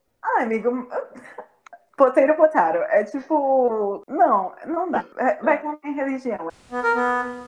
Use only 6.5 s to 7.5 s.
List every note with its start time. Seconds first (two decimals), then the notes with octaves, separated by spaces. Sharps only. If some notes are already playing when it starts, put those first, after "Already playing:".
6.71 B3
6.83 A#4
6.95 B3